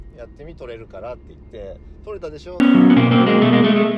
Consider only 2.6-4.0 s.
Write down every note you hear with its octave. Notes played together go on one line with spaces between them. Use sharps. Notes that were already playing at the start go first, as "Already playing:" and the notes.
Already playing: B3 C#4
F#3
B3
B2 A#3 C4
A#3 C4
F#3
G#3 A#3
B2 A3
G#3 A#3
G#3 A3
A3